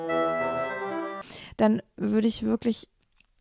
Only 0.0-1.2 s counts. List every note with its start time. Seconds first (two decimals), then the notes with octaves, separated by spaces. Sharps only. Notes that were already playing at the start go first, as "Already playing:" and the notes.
Already playing: E3
0.09 E2 E5
0.24 E2
0.39 C3
0.55 C3
0.69 G3 C5
0.80 G4
0.85 G3
0.90 E4
1.00 G3 G4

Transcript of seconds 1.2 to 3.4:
dann würde ich wirklich